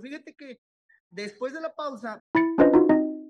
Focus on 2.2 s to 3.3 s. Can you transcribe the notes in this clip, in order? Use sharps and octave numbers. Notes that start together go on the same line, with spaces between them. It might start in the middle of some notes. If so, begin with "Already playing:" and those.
E4 B5 A6 C#7
C#4 D4 F4 B4 C5 D#5
D#4 F4 F#4
C4 D#4 D#5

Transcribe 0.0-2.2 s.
fíjate que después de la pausa